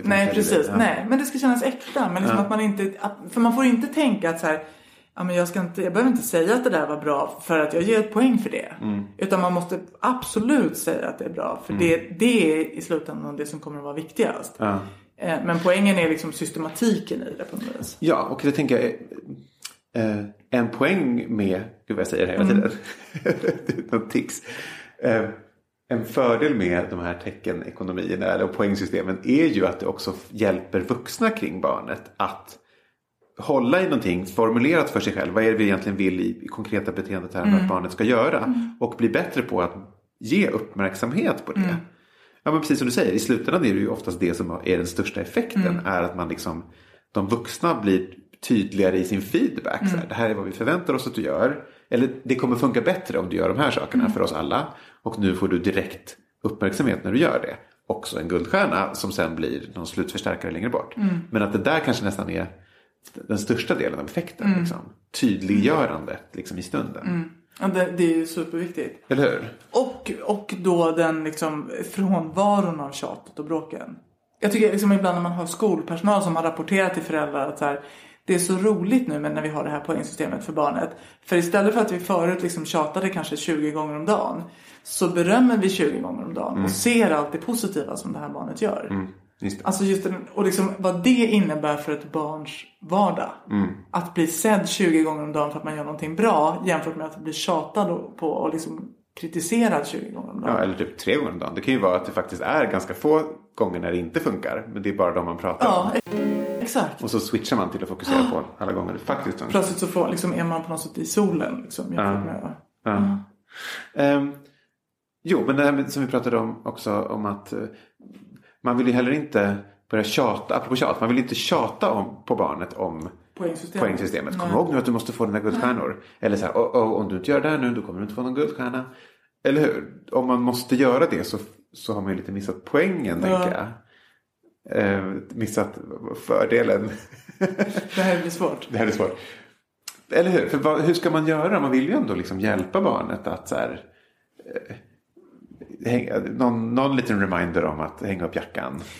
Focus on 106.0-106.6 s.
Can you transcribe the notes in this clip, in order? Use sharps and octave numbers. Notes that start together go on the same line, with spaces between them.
F3 G#3 C#4